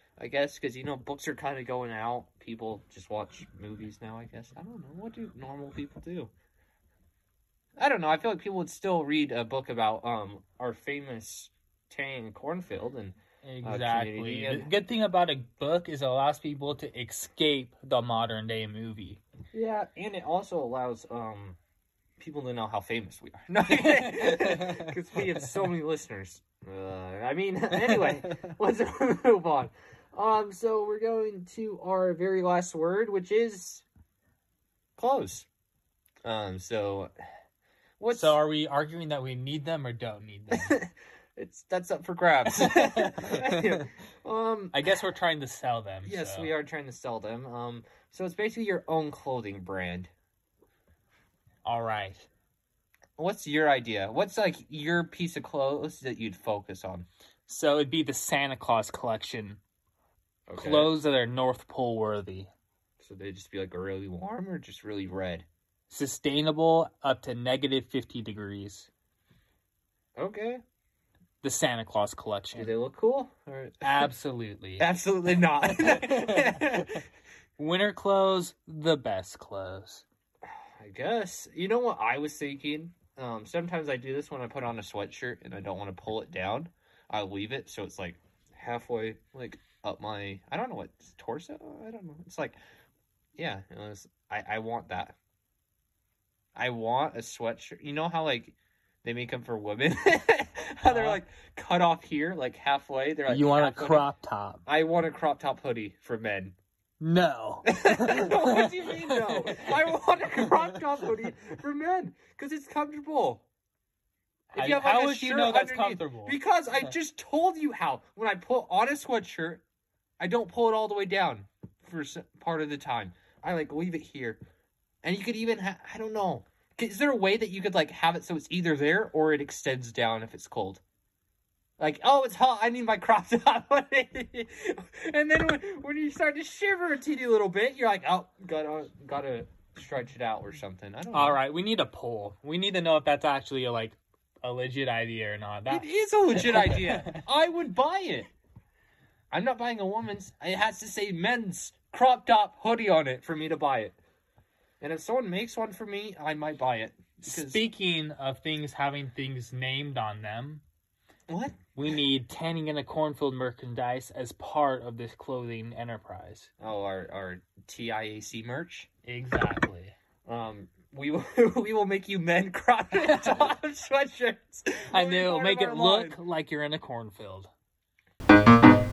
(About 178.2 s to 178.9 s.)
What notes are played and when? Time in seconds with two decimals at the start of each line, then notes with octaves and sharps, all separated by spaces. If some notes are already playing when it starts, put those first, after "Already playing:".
178.29 G#2
178.46 A#2
178.63 G#2 B2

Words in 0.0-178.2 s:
I guess because you know books are kind of going out. People just watch movies now. I guess I don't know what do normal people do. I don't know. I feel like people would still read a book about um our famous Tang cornfield and Exactly. community the good thing about a book is it allows people to escape the modern day movie. Yeah, and it also allows um people to know how famous we are. No, because we have so many listeners. Uh, I mean, anyway, let's move on. Um, so we're going to our very last word, which is close. Um, so what's So are we arguing that we need them or don't need them? it's that's up for grabs. um, I guess we're trying to sell them. yes, so. we are trying to sell them. Um, so it's basically your own clothing brand. All right. What's your idea? What's like your piece of clothes that you'd focus on? So it'd be the Santa Claus collection. Clothes that are North Pole worthy. So they'd just be like really warm or just really red? Sustainable up to negative 50 degrees. Okay. The Santa Claus collection. Do they look cool? Or... Absolutely. Absolutely not. Winter clothes, the best clothes. I guess. You know what I was thinking? Um, sometimes I do this when I put on a sweatshirt and I don't want to pull it down. I leave it so it's like halfway like up my I don't know what torso. I don't know. It's like yeah. It was, I I want that. I want a sweatshirt. You know how like they make them for women? how they're Uh-huh. like cut off here, like halfway. They're like you want a half hoodie. crop top? I want a crop top hoodie for men. No. what do you mean no? I want a crop top hoodie for men because it's comfortable. If How- have, how would you know that's comfortable? Because I just told you how. When I put on a sweatshirt, I don't pull it all the way down for part of the time. I like leave it here, and you could even ha- I don't know. Is there a way that you could like have it so it's either there or it extends down if it's cold? Like, oh, it's hot. I need my crop top. and then when, when you start to shiver a teeny little bit, you're like, oh, gotta gotta stretch it out or something. I don't know. All right, we need a poll. We need to know if that's actually a, like a legit idea or not. That It is a legit idea. I would buy it. I'm not buying a woman's. It has to say men's crop top hoodie on it for me to buy it. And if someone makes one for me, I might buy it. Because Speaking of things having things named on them, what? we need tanning in a cornfield merchandise as part of this clothing enterprise. Oh, our our TIAC merch. Exactly. Um, we will we will make you men crop top sweatshirts. I know, it'll make it look line. like you're in a cornfield.